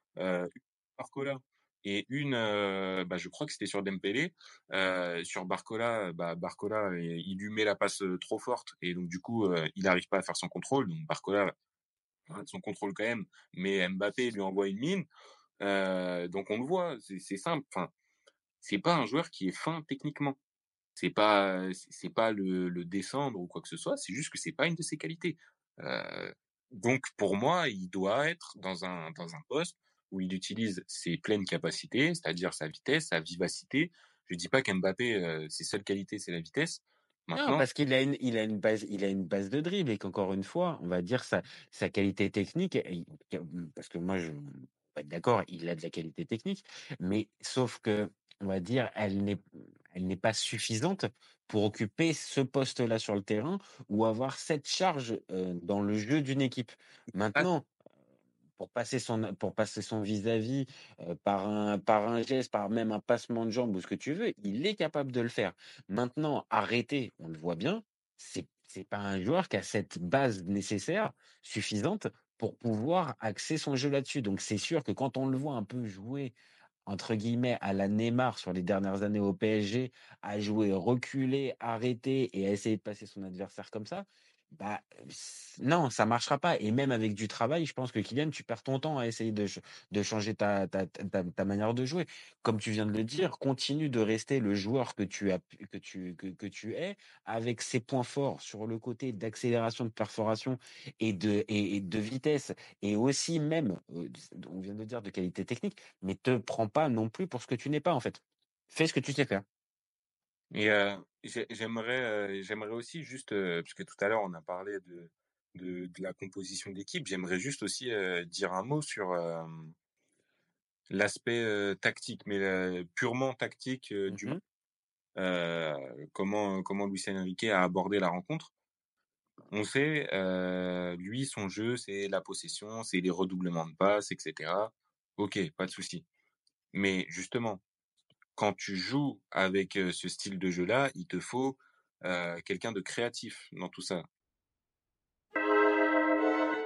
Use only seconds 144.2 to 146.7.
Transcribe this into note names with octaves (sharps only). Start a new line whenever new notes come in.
D#4 G#4 C5 E5
A4 F#5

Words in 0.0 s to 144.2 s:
Euh, Barcola et une, bah, je crois que c'était sur Dembélé. Euh, sur Barcola, bah, Barcola, il lui met la passe trop forte et donc du coup, il n'arrive pas à faire son contrôle. Donc Barcola son contrôle quand même, mais Mbappé lui envoie une mine. Euh, donc on le voit, c'est simple. Enfin, c'est pas un joueur qui est fin techniquement. C'est pas, c'est pas le, le, descendre ou quoi que ce soit. C'est juste que c'est pas une de ses qualités. Euh, donc pour moi, il doit être dans un dans un poste où il utilise ses pleines capacités, c'est-à-dire sa vitesse, sa vivacité. Je dis pas qu'Mbappé, euh, ses seules qualités, c'est la vitesse, non, parce qu'il a une, il a une base, il a une base de dribble et qu'encore une fois, on va dire sa, sa qualité technique, parce que moi, je, vais être d'accord, il a de la qualité technique, mais sauf que, on va dire, elle n'est, elle n'est pas suffisante pour occuper ce poste-là sur le terrain ou avoir cette charge euh, dans le jeu d'une équipe. Maintenant, pour passer son vis-à-vis euh, par un par un geste, par même un passement de jambe ou ce que tu veux, il est capable de le faire. Maintenant, arrêter, on le voit bien, c'est c'est pas un joueur qui a cette base nécessaire suffisante pour pouvoir axer son jeu là-dessus. Donc c'est sûr que quand on le voit un peu jouer entre guillemets, à la Neymar sur les dernières années au PSG, à jouer reculer, arrêter et à essayer de passer son adversaire comme ça, bah non, ça marchera pas. Et même avec du travail, je pense que Kylian, tu perds ton temps à essayer de, de changer ta, ta, ta, ta manière de jouer. Comme tu viens de le dire, continue de rester le joueur que tu as que tu que, que tu es, avec ses points forts sur le côté d'accélération, de perforation et de et, de vitesse, et aussi même, euh, on vient de dire de qualité technique, mais te prends pas non plus pour ce que tu n'es pas en fait. Fais ce que tu sais faire. Et euh, j'aimerais, euh, j'aimerais aussi juste, euh, parce que tout à l'heure on a parlé de, de, de la composition d'équipe, j'aimerais juste aussi euh, dire un mot sur l'aspect tactique, mais purement tactique du Mhm. comment comment Luis Enrique a abordé la rencontre. On sait, lui, son jeu, c'est la possession, c'est les redoublements de passes, etc. Ok, pas de souci. Mais justement, quand tu joues avec ce style de jeu-là, il te faut euh, quelqu'un de créatif dans tout ça,